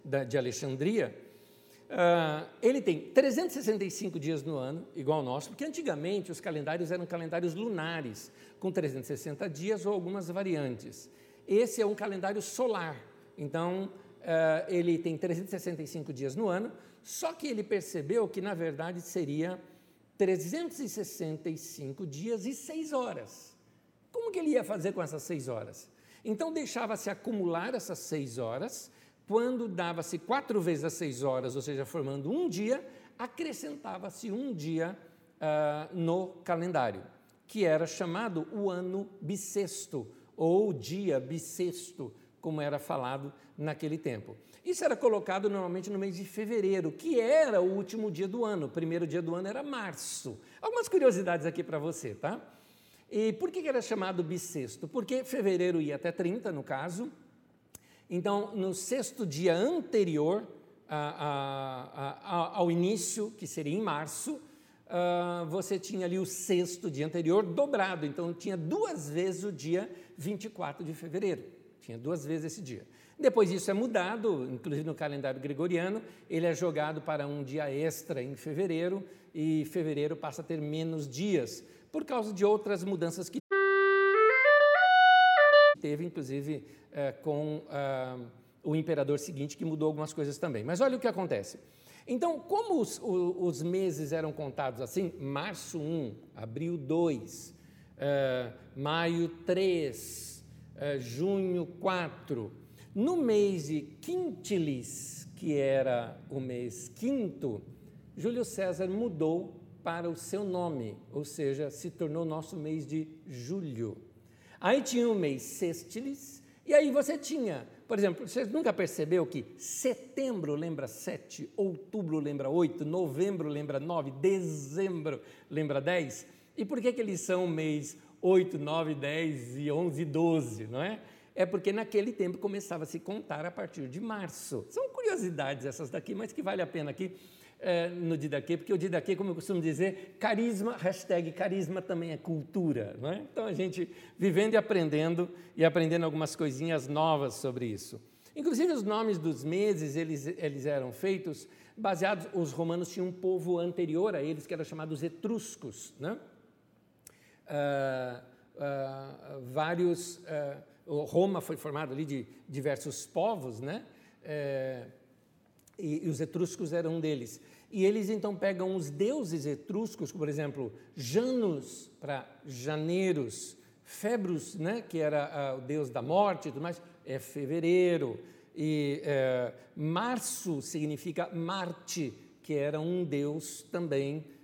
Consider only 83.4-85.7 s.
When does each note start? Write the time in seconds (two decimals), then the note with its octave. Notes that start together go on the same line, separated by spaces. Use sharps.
83.52 G4
84.14 A4
84.30 C5
84.45 D5
84.60 D5
84.75 F#5
85.37 D5
85.53 D5